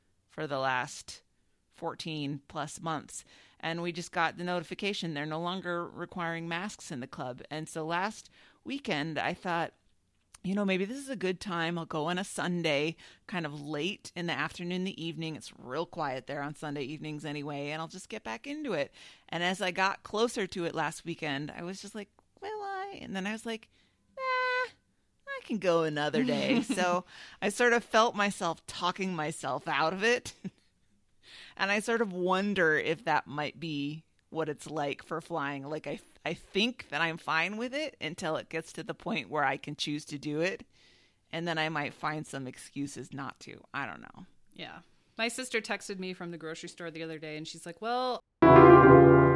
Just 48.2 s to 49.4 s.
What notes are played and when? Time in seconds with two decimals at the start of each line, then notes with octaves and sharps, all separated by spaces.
48.42 E2 C#3 E3 E4 F#4
48.56 F4 G4
48.70 F4 G4
48.83 E2 C#3 E3 F4 G4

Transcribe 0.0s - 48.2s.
for the last 14 plus months. And we just got the notification they're no longer requiring masks in the club. And so last weekend, I thought, you know, maybe this is a good time. I'll go on a Sunday, kind of late in the afternoon, the evening. It's real quiet there on Sunday evenings anyway, and I'll just get back into it. And as I got closer to it last weekend, I was just like, will I? And then I was like, nah, I can go another day. so I sort of felt myself talking myself out of it. and I sort of wonder if that might be what it's like for flying. Like I I think that I'm fine with it until it gets to the point where I can choose to do it, and then I might find some excuses not to. I don't know. Yeah. My sister texted me from the grocery store the other day and she's like, Well,